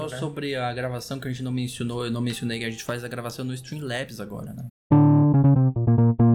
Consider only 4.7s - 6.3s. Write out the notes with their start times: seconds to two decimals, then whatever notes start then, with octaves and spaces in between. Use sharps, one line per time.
4.91 A2 D3 D4
5.34 C#3 C#4
5.44 C#3 C#4
5.56 C3 C4
5.76 A#2
5.87 A#2 A#3
5.98 A#2 A#3
6.19 A#2 A#3